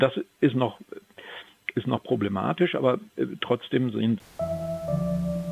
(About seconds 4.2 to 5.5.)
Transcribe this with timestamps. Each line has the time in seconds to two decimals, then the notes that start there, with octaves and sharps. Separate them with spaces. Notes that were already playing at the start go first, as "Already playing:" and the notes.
4.39 F2 E3 E5
4.88 D2 D3 F3 D5
5.36 E3